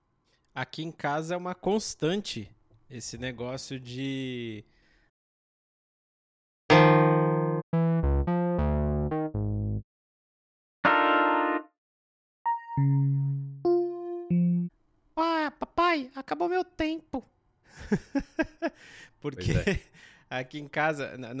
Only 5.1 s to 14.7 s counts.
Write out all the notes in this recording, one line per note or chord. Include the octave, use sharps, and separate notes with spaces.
D#3 F3
E3
C#2
F3
D2
D#3
G#1
D4 D#4 F4 A4 A#4
A#5
C#3
F4
F3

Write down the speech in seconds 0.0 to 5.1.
Aqui em casa é uma constante esse negócio de.